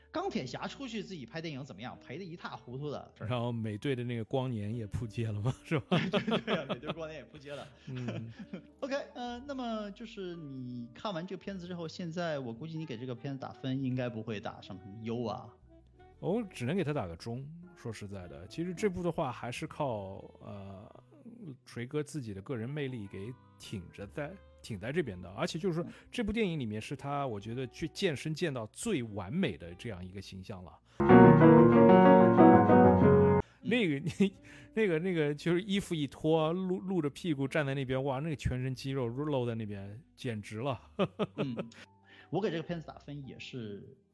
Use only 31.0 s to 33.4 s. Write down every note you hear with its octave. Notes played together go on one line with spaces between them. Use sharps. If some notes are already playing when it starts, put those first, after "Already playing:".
Already playing: C#2
B2 F#3 A#3 C#4
D#3
A#3 E4 B4
A#2
A#3 C#4
F#3
A#3 C#4
A#2
F#3 B3 E4
G#2
F#3 B3 D#4
F#2
C#3 G#3